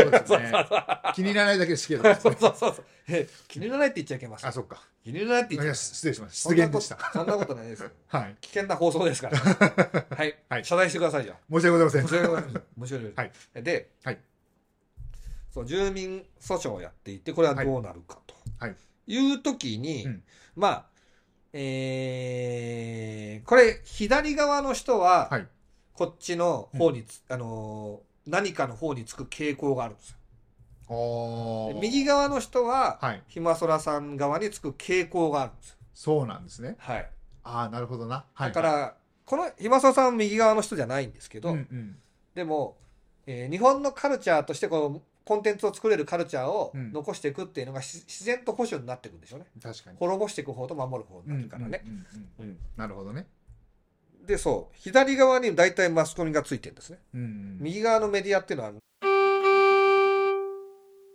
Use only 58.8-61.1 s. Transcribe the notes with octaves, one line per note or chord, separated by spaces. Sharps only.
G4
G4